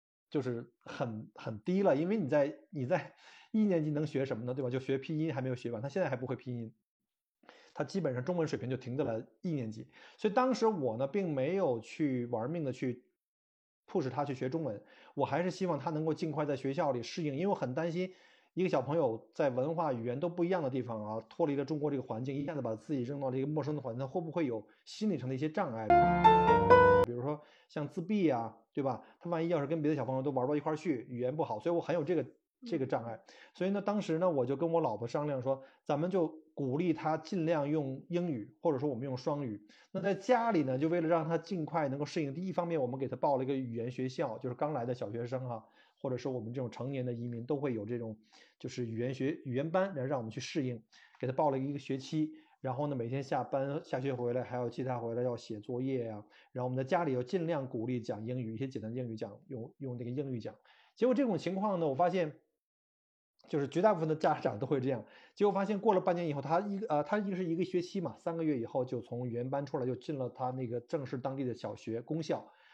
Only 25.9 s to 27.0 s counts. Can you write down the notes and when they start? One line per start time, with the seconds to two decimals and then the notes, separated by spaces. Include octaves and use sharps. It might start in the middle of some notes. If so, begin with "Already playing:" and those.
Already playing: D2 F4 F5
26.02 F3
26.24 A4 A5
26.47 G2 A#4 A#5
26.70 B4 B5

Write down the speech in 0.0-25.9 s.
就是很很低了，因为你在你在一年级能学什么呢？对吧？就学拼音还没有学完，他现在还不会拼音。他基本上中文水平就停在了一年级，所以当时我呢并没有去玩命的去迫使他去学中文，我还是希望他能够尽快在学校里适应，因为我很担心一个小朋友在文化语言都不一样的地方啊，脱离了中国这个环境，一下子把自己扔到这个陌生的环境，会不会有心理上的一些障碍？